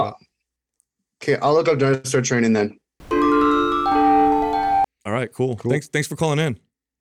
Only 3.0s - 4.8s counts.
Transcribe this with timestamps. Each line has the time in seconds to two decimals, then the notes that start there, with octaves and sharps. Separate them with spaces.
3.11 D4 F4 A4 C6
3.22 D6
3.32 F6
3.41 E6
3.51 E6
3.72 D6
3.86 G5
3.92 D4 A4 A5
4.32 A5
4.42 F5
4.53 G5
4.63 A5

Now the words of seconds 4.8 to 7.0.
All right, cool. Thanks, thanks for calling in.